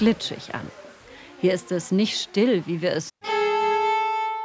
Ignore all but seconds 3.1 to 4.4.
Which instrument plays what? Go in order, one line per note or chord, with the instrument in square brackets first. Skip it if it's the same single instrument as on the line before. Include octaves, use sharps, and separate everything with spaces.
[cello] G#4 [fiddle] A4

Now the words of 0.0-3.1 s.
glitschig an. Hier ist es nicht still, wie wir es